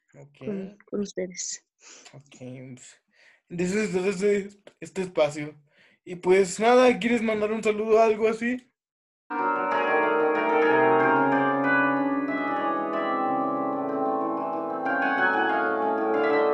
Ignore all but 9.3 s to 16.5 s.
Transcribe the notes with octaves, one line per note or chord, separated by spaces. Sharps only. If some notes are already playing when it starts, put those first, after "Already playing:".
Already playing: B3 D4 A#4 C5
F#3
F#3
A3 G#4 A#4
D#3
A3
D#3
A3 A#4
D#3 A4
G#4 A#4
C3
F#3
C#3 A#4 C5
C#3
C#3 C5 D5
C#3
D4 B4 C#5
D4
D4
C#3
G#3 E5
D#5
E3 D5
E3 C#5 D#5
G#3
C4 D5 E5
C4
C#3
C4
A3
A2
C4
A3
E3
E3
E3
C4
C#4 F5 G5
A3 F#5 G#5
F#3 F#5 G#5
A2 F#5 G#5
A3 D#5 F5
C#4
A3
A2
D3 F5
E5
D3 D#5